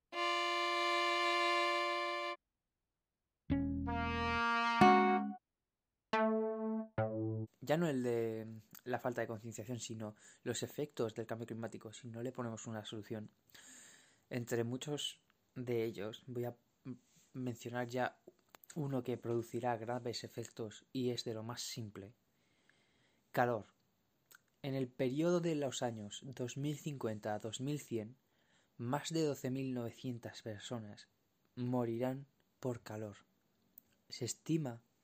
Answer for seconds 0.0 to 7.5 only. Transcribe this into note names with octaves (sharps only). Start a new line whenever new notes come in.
F4 D5
E1 C#4
A#3
G#3 C#4 F#4
A3
A2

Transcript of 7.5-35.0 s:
ya no el de la falta de concienciación, sino los efectos del cambio climático si no le ponemos una solución. Entre muchos de ellos voy a mencionar ya uno que producirá graves efectos y es de lo más simple. Calor. En el periodo de los años 2050 a 2100, más de 12.900 personas morirán por calor. Se estima